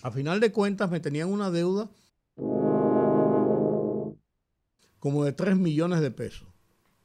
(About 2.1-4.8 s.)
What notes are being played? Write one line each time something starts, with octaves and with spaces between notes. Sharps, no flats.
G#1 C3 D#3 G#3 A3 F4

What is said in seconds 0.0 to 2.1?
A final de cuentas me tenían una deuda